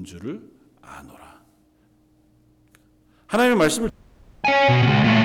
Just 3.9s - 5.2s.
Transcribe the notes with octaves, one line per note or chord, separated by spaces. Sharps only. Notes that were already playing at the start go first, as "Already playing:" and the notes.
C#5 G#5
B2
C#2 B2
A#2 A3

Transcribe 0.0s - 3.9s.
줄을 아노라. 하나님의 말씀을